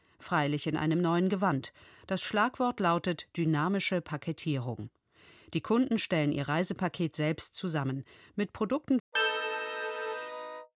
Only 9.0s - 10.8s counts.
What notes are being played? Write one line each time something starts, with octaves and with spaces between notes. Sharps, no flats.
A4 B4 D#5 A#5 G6 E7